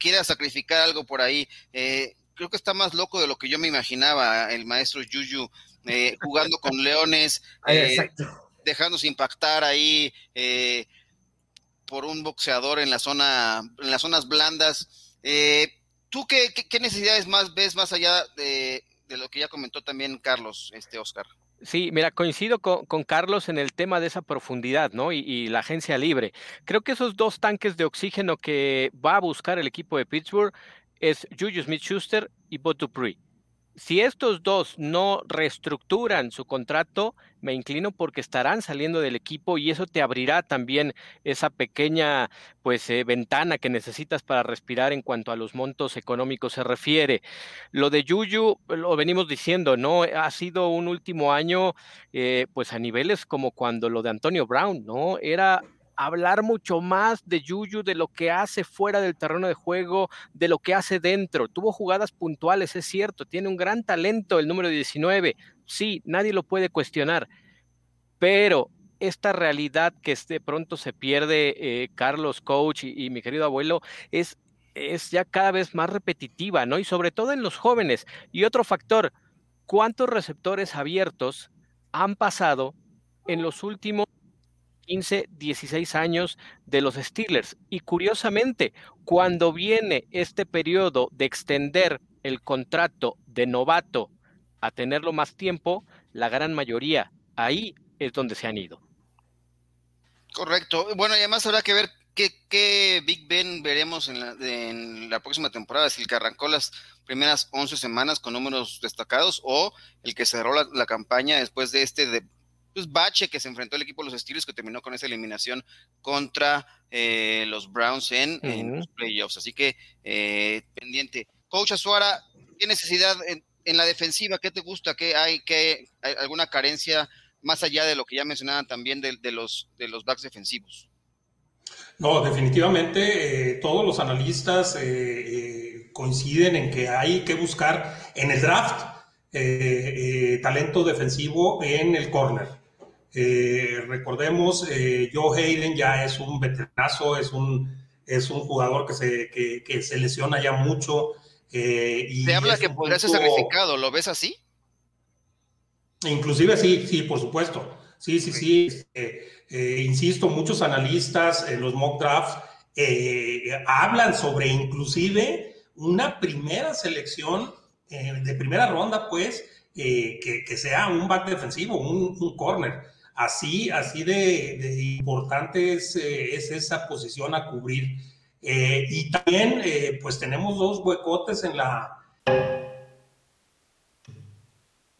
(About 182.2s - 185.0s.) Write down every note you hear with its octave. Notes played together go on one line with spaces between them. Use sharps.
C3 G#3 G#5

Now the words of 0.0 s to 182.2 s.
quiera sacrificar algo por ahí. Eh, creo que está más loco de lo que yo me imaginaba el maestro Yuyu eh, jugando con leones, eh, dejándose impactar ahí por un boxeador en la zona, en las zonas blandas. Eh, ¿Tú qué, necesidades más ves más allá de, lo que ya comentó también Carlos, este Oscar? Sí, mira, coincido con, Carlos en el tema de esa profundidad, ¿no? Y, la agencia libre. Creo que esos dos tanques de oxígeno que va a buscar el equipo de Pittsburgh es Juju Smith-Schuster y Bob Dupree si estos dos no reestructuran su contrato, me inclino porque estarán saliendo del equipo y eso te abrirá también esa pequeña pues eh, ventana que necesitas para respirar en cuanto a los montos económicos se refiere. Lo de Yuyu lo venimos diciendo, no ha sido un último año eh, pues a niveles como cuando lo de Antonio Brown, no era hablar mucho más de Yuyu, de lo que hace fuera del terreno de juego, de lo que hace dentro. Tuvo jugadas puntuales, es cierto, tiene un gran talento el número 19, sí, nadie lo puede cuestionar, pero esta realidad que de pronto se pierde eh, Carlos, coach y, mi querido abuelo, es, es ya cada vez más repetitiva, ¿no? Y sobre todo en los jóvenes. Y otro factor, ¿cuántos receptores abiertos han pasado en los últimos 15, 16 años de los Steelers. Y curiosamente, cuando viene este periodo de extender el contrato de novato a tenerlo más tiempo, la gran mayoría ahí es donde se han ido. Correcto. Bueno, y además habrá que ver qué, Big Ben veremos en la, en la, próxima temporada, si el que arrancó las primeras 11 semanas con números destacados o el que cerró la, la campaña después de este de, pues, bache que se enfrentó el equipo de los Steelers que terminó con esa eliminación contra eh, los Browns en, los playoffs. Así que eh, pendiente. Coach Azuara, ¿qué necesidad en, la defensiva? ¿Qué te gusta? ¿Qué hay? ¿Qué hay alguna carencia más allá de lo que ya mencionaban también de, los, de los backs defensivos? No, definitivamente eh, todos los analistas coinciden en que hay que buscar en el draft talento defensivo en el corner. Eh, recordemos, eh, Joe Hayden ya es un veteranazo, es un, es un jugador que se, que, se lesiona ya mucho. Eh, y se habla que podría ser sacrificado, ¿lo ves así? Inclusive sí, sí, por supuesto. Sí, sí, sí. Este, insisto, muchos analistas en los mock drafts hablan sobre inclusive una primera selección de primera ronda, pues, que, sea un back defensivo, un, un corner. Así, así de, importante es, eh, es, esa posición a cubrir. Eh, y también, eh, pues tenemos dos huecotes en la,